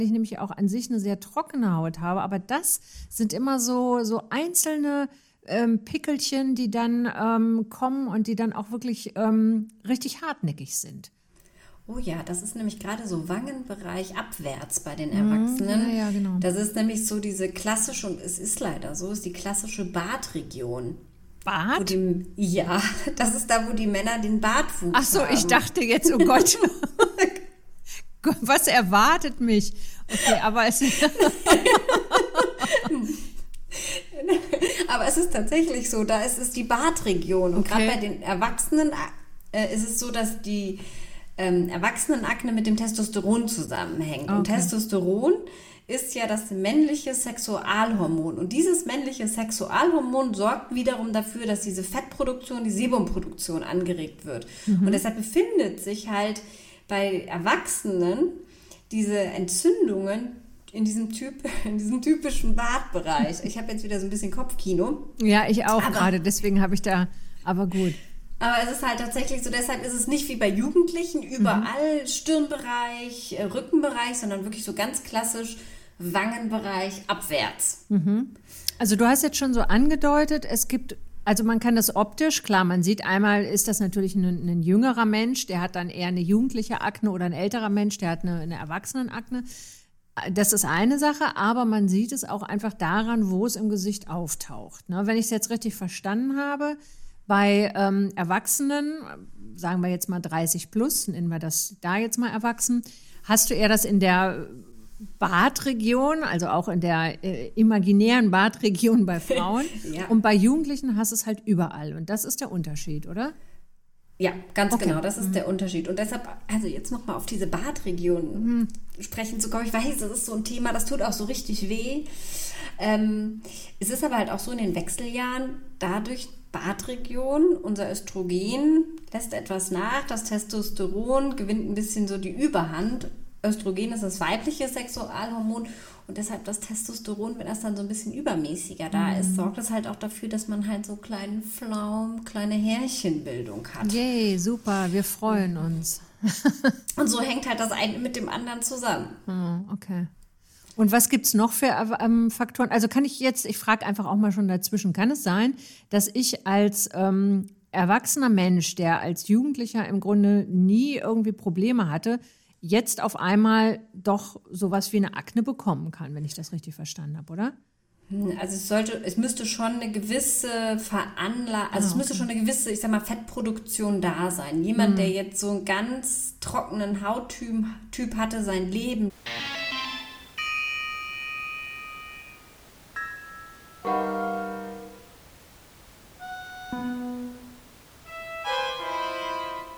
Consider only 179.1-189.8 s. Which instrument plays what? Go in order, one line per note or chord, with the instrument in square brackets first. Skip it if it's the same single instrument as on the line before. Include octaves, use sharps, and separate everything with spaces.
[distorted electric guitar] A#2
C#4
E5
C4
A5
[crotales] D#6 A#6 D7 D#7 F#7
[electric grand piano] E6 A#6 [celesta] G#6
[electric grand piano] G3 D#4 [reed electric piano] A#4 B4 B5 [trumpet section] F5 [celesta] F#5 C#6
[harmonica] F#5
[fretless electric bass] B3
[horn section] E5
[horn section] B4 D5 B5 [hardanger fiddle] C5 G#5
[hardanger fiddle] E4 C5 [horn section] F4 D#5 B5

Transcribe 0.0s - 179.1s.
ich nämlich auch an sich eine sehr trockene Haut habe. Aber das sind immer so, so einzelne ähm, Pickelchen, die dann ähm, kommen und die dann auch wirklich ähm, richtig hartnäckig sind. Oh ja, das ist nämlich gerade so Wangenbereich abwärts bei den Erwachsenen. Ja, ja, genau. Das ist nämlich so diese klassische, und es ist leider so, ist die klassische Bartregion. Bart? Die, ja, das ist da, wo die Männer den Bartwuchs Ach so, haben. ich dachte jetzt, oh Gott. Was erwartet mich? Okay, aber es Aber es ist tatsächlich so, da ist es die Bartregion. Und okay. gerade bei den Erwachsenen äh, ist es so, dass die ähm, Erwachsenenakne mit dem Testosteron zusammenhängt. Okay. Und Testosteron ist ja das männliche Sexualhormon. Und dieses männliche Sexualhormon sorgt wiederum dafür, dass diese Fettproduktion, die Sebumproduktion angeregt wird. Mhm. Und deshalb befindet sich halt bei Erwachsenen diese Entzündungen in diesem Typ, in diesem typischen Bartbereich. Ich habe jetzt wieder so ein bisschen Kopfkino. Ja, ich auch gerade, deswegen habe ich da, aber gut. Aber es ist halt tatsächlich so, deshalb ist es nicht wie bei Jugendlichen überall mhm. Stirnbereich, äh, Rückenbereich, sondern wirklich so ganz klassisch Wangenbereich abwärts. Mhm. Also du hast jetzt schon so angedeutet, es gibt also man kann das optisch, klar, man sieht einmal, ist das natürlich ein, ein, jüngerer Mensch, der hat dann eher eine jugendliche Akne oder ein älterer Mensch, der hat eine, eine Erwachsenenakne. Das ist eine Sache, aber man sieht es auch einfach daran, wo es im Gesicht auftaucht. Ne? Wenn ich es jetzt richtig verstanden habe, bei ähm, Erwachsenen, sagen wir jetzt mal 30 plus, nennen wir das da jetzt mal erwachsen, hast du eher das in der Badregion, also auch in der äh, imaginären Badregion bei Frauen. ja. Und bei Jugendlichen hast du es halt überall. Und das ist der Unterschied, oder? Ja, ganz okay. genau, das ist mhm. der Unterschied. Und deshalb, also jetzt nochmal auf diese Badregion mhm. sprechen zu kommen. Ich weiß, das ist so ein Thema, das tut auch so richtig weh. Ähm, es ist aber halt auch so in den Wechseljahren, dadurch Badregion, unser Östrogen lässt etwas nach, das Testosteron gewinnt ein bisschen so die Überhand. Östrogen ist das weibliche Sexualhormon und deshalb das Testosteron, wenn das dann so ein bisschen übermäßiger da mhm. ist, sorgt es halt auch dafür, dass man halt so kleinen Flaum, kleine Härchenbildung hat. Yay, super, wir freuen uns. und so hängt halt das eine mit dem anderen zusammen. Oh, okay. Und was gibt es noch für ähm, Faktoren? Also kann ich jetzt, ich frage einfach auch mal schon dazwischen, kann es sein, dass ich als ähm, erwachsener Mensch, der als Jugendlicher im Grunde nie irgendwie Probleme hatte, jetzt auf einmal doch sowas wie eine Akne bekommen kann, wenn ich das richtig verstanden habe, oder? Hm, also es sollte, es müsste schon eine gewisse Veranlagung, also ah, es müsste schon eine gewisse, ich sag mal, Fettproduktion da sein. Jemand, mhm. der jetzt so einen ganz trockenen Hauttyp typ hatte sein Leben